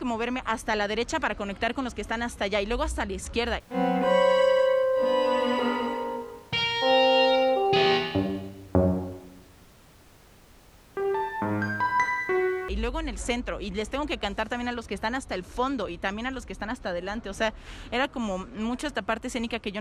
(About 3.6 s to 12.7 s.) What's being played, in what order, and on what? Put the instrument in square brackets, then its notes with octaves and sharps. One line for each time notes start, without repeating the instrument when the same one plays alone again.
[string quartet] F#3 B3 C4
[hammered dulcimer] C5 [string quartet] C#5 B5
[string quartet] B3 D4 B5
[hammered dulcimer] G#4 A#4
[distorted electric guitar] A#4
[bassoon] C4
G4
[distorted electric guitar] G#4 E5
[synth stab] G2
F#2
[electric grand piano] G4
A5
G#2
G6
B5
B6
F#4